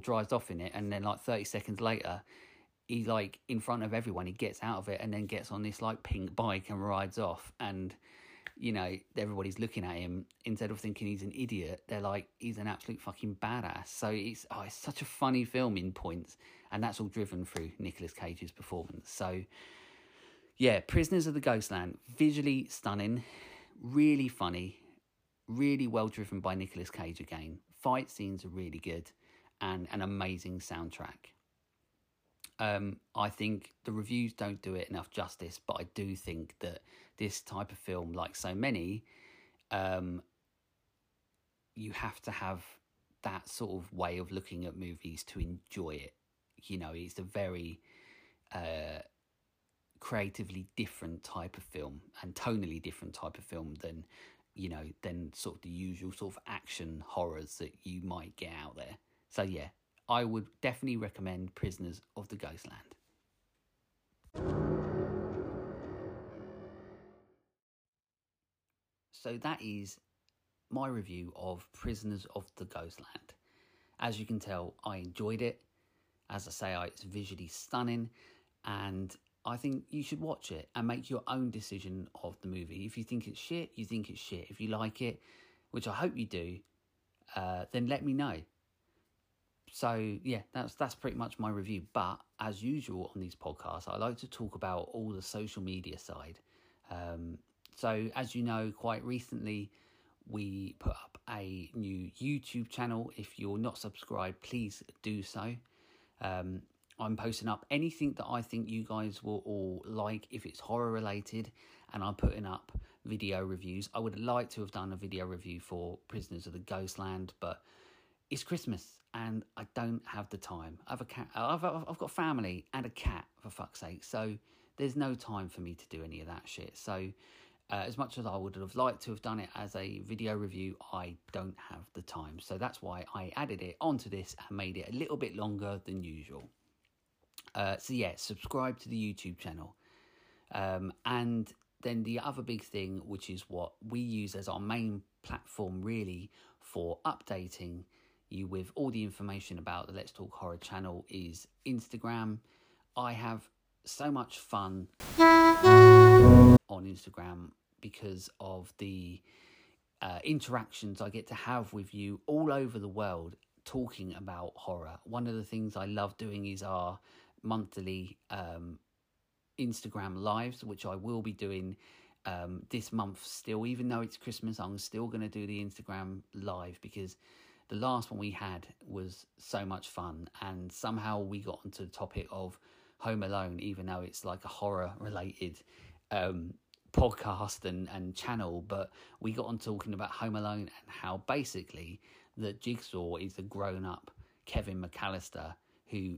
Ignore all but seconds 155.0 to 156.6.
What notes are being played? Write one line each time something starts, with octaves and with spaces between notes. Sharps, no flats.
E4
A2 F#4
F#1 B2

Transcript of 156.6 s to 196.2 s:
on Instagram because of the uh, interactions I get to have with you all over the world talking about horror. One of the things I love doing is our monthly um, Instagram lives, which I will be doing um, this month still. Even though it's Christmas, I'm still going to do the Instagram live because the last one we had was so much fun, and somehow we got onto the topic of Home Alone, even though it's like a horror related um, podcast and, and channel. But we got on talking about Home Alone and how basically the Jigsaw is a grown up Kevin McAllister who